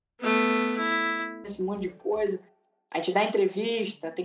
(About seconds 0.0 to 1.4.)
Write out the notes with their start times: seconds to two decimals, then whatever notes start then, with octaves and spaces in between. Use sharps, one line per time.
0.20 A3 B3
0.78 E4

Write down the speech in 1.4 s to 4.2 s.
esse monte de coisa. A gente dá entrevista, tem